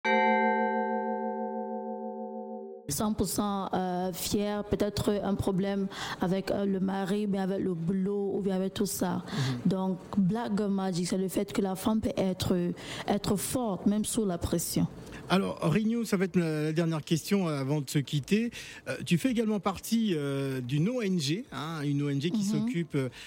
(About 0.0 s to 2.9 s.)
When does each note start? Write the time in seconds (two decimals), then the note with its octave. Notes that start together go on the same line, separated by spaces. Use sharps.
0.05 A3 G4 A#4 C5 F#5